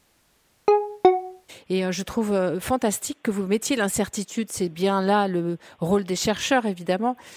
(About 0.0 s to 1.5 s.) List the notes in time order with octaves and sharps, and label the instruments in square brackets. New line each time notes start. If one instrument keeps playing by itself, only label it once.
[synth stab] G#4
F#4